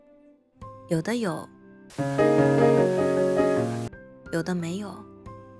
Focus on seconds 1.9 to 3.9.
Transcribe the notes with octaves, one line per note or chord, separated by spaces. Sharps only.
C#3
A#3 D#4 G#4 D#5
C#3
A#3 D#4 G#4 D#5
F#3
C#4 G#4 D#5
F#3
C#4 G#4 D#5
A#2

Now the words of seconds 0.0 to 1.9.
：“有的有，